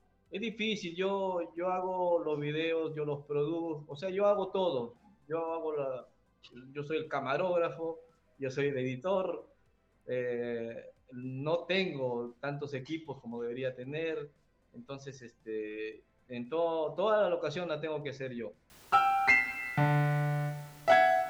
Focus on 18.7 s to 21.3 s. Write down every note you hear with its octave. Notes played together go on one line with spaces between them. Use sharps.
G5 E6 F6
B6 C7 E7
D3
E5 F#5 G#6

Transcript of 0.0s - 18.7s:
es difícil. Yo, yo hago los videos, yo los produzco, o sea, yo hago todo yo hago la, yo soy el camarógrafo, yo soy el editor, eh, no tengo tantos equipos como debería tener, entonces este, en todo, toda la locación la tengo que hacer yo.